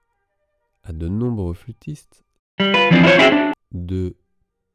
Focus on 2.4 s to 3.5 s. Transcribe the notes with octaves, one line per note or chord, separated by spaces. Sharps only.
G3
F4 B4
E3 F3 C4 D4
E4 F4 G#4 C5 C#5
C#4 E4 F#4 G#4 E5 G5
D4